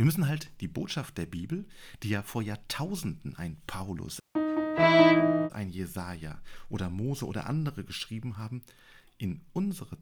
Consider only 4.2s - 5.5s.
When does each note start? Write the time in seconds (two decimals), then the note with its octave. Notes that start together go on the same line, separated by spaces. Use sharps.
4.35 D#4
4.57 D#4
4.77 E3 E4
4.99 D#4
5.20 D#4